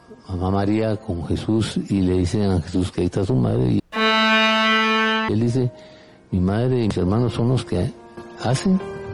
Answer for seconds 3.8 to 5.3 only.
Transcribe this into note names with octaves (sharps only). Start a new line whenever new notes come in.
A3